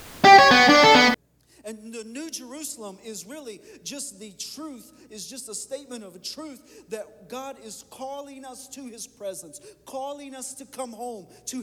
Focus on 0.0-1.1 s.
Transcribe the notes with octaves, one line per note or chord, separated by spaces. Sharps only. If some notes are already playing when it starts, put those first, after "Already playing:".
G4
C#5
B3
D4
A4
B3